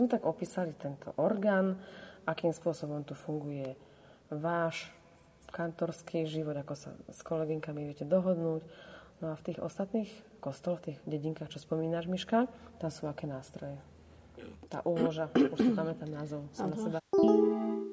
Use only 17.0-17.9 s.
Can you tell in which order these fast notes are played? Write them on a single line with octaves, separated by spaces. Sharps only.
G4 E4 A3 G#4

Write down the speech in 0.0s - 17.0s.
sme tak opísali tento orgán, akým spôsobom tu funguje váš kantorský život, ako sa s kolegynkami viete dohodnúť. No a v tých ostatných kostoloch, v tých dedinkách, čo spomínaš, Miška, tam sú aké nástroje? Tá úloža, už si pamätám názov, som na seba